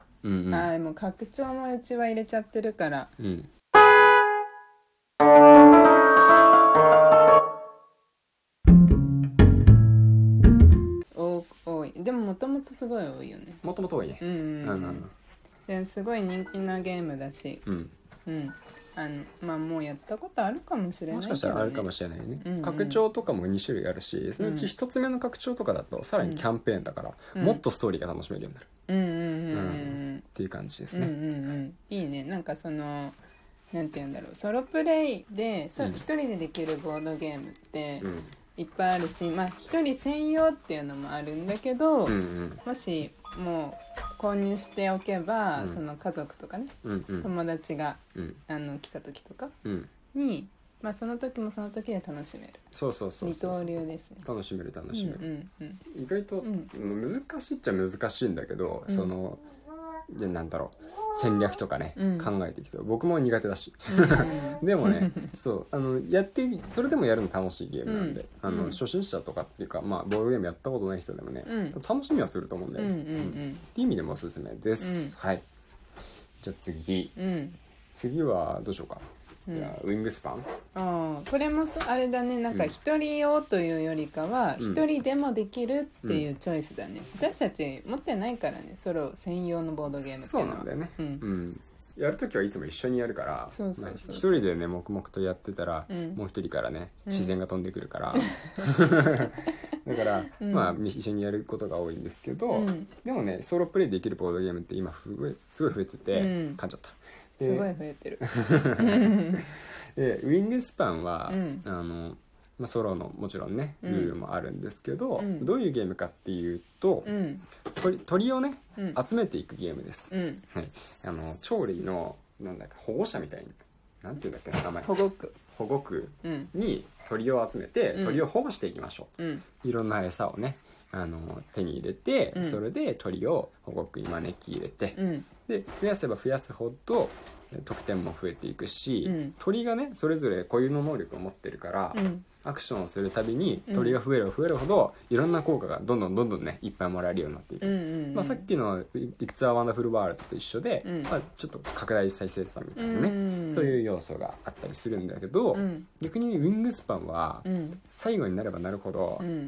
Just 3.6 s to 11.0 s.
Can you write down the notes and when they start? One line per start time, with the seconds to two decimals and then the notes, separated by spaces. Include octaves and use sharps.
3.75 G#4 B4
5.20 D3
5.35 D4
5.54 C#4
5.72 E4
5.84 D#4
6.16 C#5
6.29 E4
6.53 F5
6.75 D#3
6.92 F5
7.12 A4
7.27 C#5
8.67 F3
8.91 C#3
9.39 F#1
9.67 A2
10.44 A#3
10.61 E2
10.72 F4